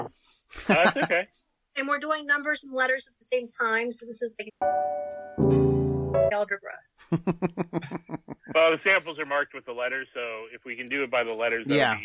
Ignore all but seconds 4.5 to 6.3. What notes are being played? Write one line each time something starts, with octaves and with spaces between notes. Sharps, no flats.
D5 F#5
E2 C#3 G3
C#5 E5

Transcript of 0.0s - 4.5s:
Oh, that's okay. and we're doing numbers and letters at the same time, so this is the